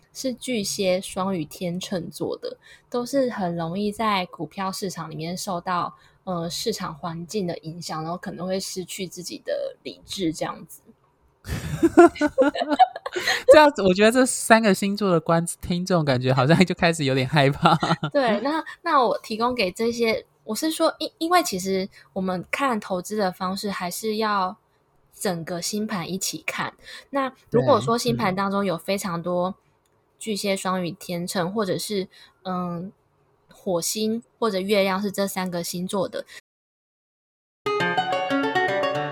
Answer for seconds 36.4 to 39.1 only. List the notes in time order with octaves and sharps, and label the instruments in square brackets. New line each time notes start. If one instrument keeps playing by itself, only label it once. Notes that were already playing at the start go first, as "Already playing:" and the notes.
[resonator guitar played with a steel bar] G#4
F3
F#5
C#5
C#4
A4
F#4
G3
C#5
D3